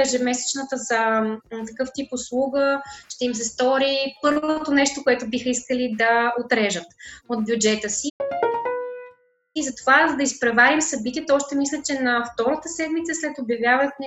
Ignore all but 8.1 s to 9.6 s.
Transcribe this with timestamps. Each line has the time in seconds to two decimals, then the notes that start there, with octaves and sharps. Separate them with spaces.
8.20 C#5
8.31 F5
8.43 A#4
8.54 A#5
8.65 B4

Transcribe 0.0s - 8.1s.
ежемесечната за такъв тип услуга ще им се стори първото нещо, което биха искали да отрежат от бюджета си.